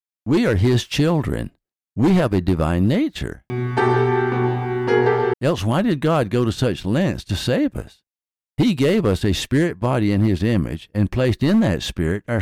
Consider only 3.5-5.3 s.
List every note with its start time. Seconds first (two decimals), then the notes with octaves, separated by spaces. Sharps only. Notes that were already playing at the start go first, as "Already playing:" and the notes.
Already playing: B2
3.77 B2 G4 A4
4.32 B2
4.87 B2 G#4 A#4
5.06 G4 A4